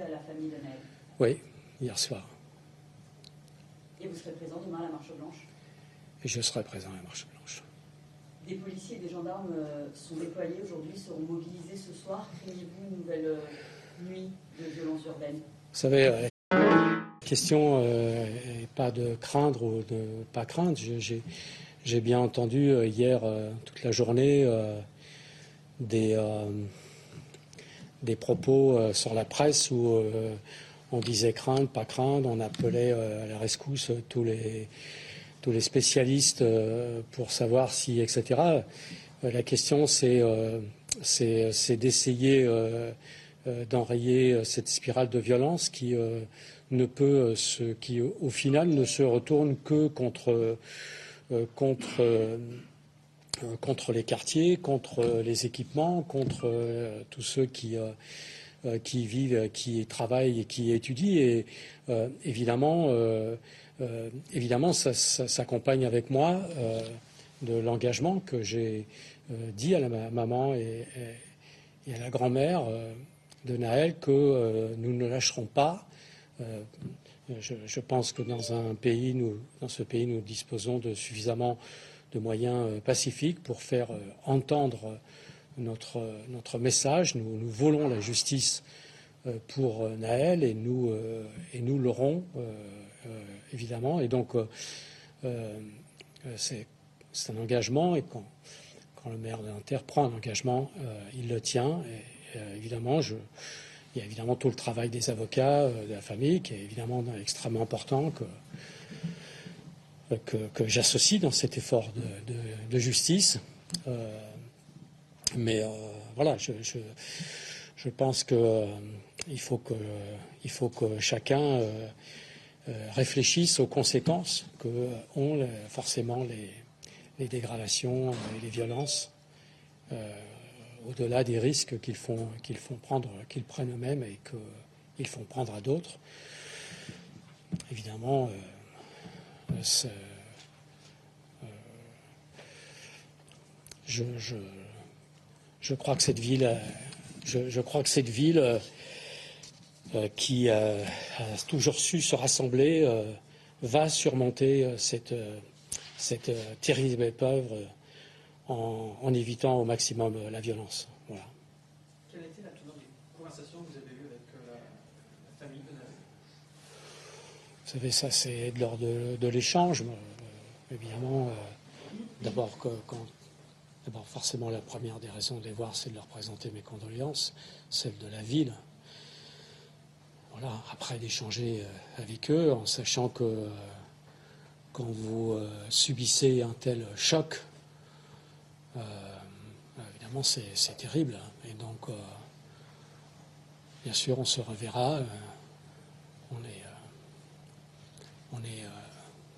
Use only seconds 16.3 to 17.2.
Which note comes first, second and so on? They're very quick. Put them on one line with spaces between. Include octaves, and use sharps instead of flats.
F#3 D#3 G#3 A3 E3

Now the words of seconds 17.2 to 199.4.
question n'est pas de craindre ou de pas craindre. J'ai bien entendu euh, hier euh, toute la journée euh, des, des propos sur la presse où on disait craindre, pas craindre, on appelait à la rescousse tous les, tous les spécialistes pour savoir si, etc. La question, c'est c'est d'essayer d'enrayer cette spirale de violence qui ne peut, ce, qui au final ne se retourne que contre contre, euh, contre les quartiers, contre les équipements, contre euh, tous ceux qui, qui vivent, qui travaillent et qui étudient. Et évidemment, évidemment, ça, s'accompagne avec moi de l'engagement que j'ai dit à la maman et, à la grand-mère de Naël que nous ne lâcherons pas je, pense que dans un pays, nous, dans ce pays, nous disposons de suffisamment de moyens euh, pacifiques pour faire euh, entendre notre, notre message. Nous, voulons la justice euh, pour Naël et nous, et nous l'aurons évidemment. Et donc, c'est un engagement et quand, quand le maire de l'Inter prend un engagement, il le tient. Évidemment, je, il y a évidemment tout le travail des avocats, euh, de la famille, qui est évidemment extrêmement important, que, que, j'associe dans cet effort de, justice. Euh, mais euh, voilà, je, je, pense qu'il faut, que, il faut que chacun réfléchisse aux conséquences que ont forcément les dégradations et les violences au-delà des risques qu'ils font, qu'ils font prendre, qu'ils prennent eux-mêmes et qu'ils font prendre à d'autres. Évidemment, euh, euh, je, je, crois que cette ville, je, crois que cette ville euh, qui a toujours su se rassembler va surmonter cette, cette terrible épreuve en, évitant au maximum euh, la violence. Voilà. Quelle a été la conversations que vous avez eues avec euh, la, famille de Vous savez, ça c'est de l'ordre de, l'échange. Euh, évidemment, d'abord, quand, d'abord, forcément, la première des raisons de les voir, c'est de leur présenter mes condoléances, celle de la ville. Voilà, après d'échanger avec eux, en sachant que quand vous subissez un tel choc, euh, évidemment, c'est terrible. Hein. Et donc, euh, bien sûr, on se reverra. Euh, on est, on est,